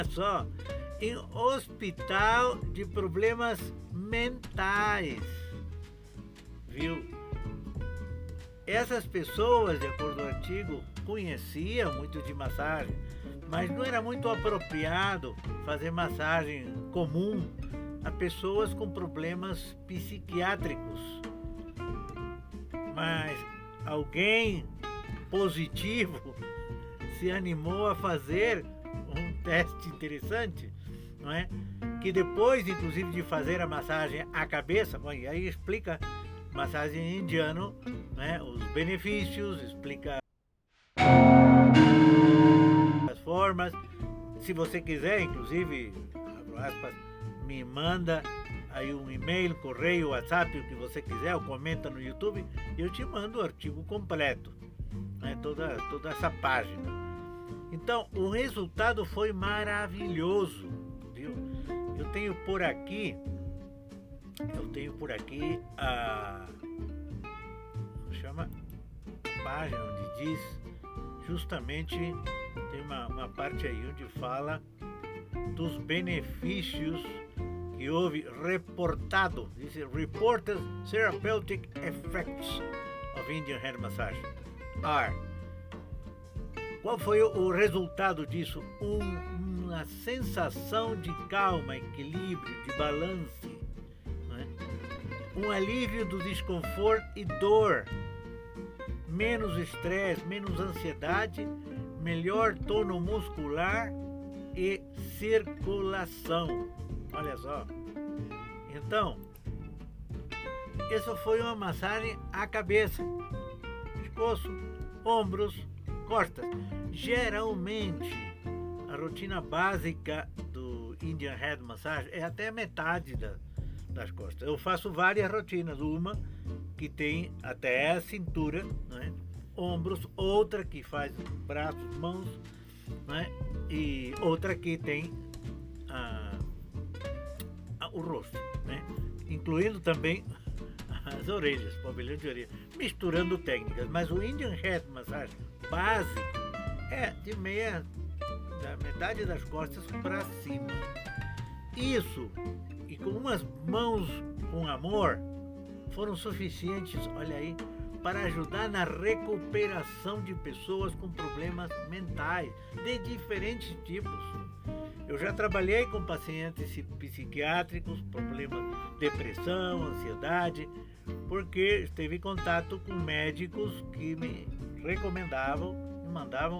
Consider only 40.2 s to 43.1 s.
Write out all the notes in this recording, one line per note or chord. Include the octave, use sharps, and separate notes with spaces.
F2 C3 A#3 F#5
A1 D3 D#4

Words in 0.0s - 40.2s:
só, em hospital de problemas mentais. Viu? Essas pessoas, de acordo com o artigo, conheciam muito de massagem, mas não era muito apropriado fazer massagem comum a pessoas com problemas psiquiátricos. Mas alguém positivo se animou a fazer um teste interessante, não é? Que depois, inclusive, de fazer a massagem à cabeça, bom, aí explica massagem indiano, né, os benefícios, explica